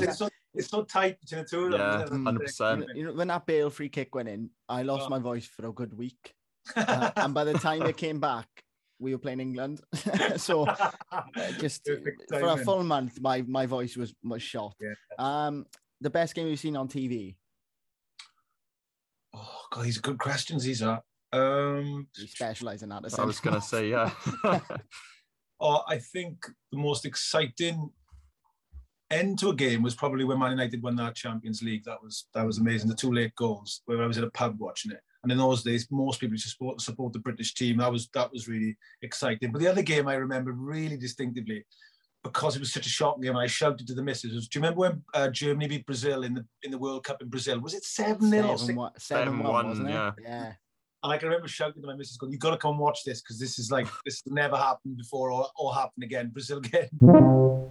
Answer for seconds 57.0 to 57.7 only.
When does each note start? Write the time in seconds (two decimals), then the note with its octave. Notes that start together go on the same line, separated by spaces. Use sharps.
57.01 B2
57.07 F3
57.14 D#4
57.20 C3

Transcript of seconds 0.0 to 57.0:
it's so, it's so tight between the two of them. Yeah, isn't 100%. You know, when that Bale free kick went in, I lost Oh. my voice for a good week. Uh, and by the time it came back, we were playing England. so uh, just Perfect for a full month, my my voice was was shot. Yeah. Um, the best game you've seen on TV. Oh God, these are good questions. These are. Um, You specialize in that. I was gonna say yeah. oh, I think the most exciting end to a game was probably when Man United won that Champions League. That was that was amazing. The two late goals where I was at a pub watching it. And in those days, most people used to support, support the British team. That was that was really exciting. But the other game I remember really distinctively because it was such a shocking game. I shouted to the missus. Was, do you remember when uh, Germany beat Brazil in the in the World Cup in Brazil? Was it seven 0 or seven, six? one, seven, Seven one, one, wasn't it? yeah. Yeah. And I can remember shouting to my missus, going, You've got to come watch this because this is like this has never happened before or, or happen again." Brazil getting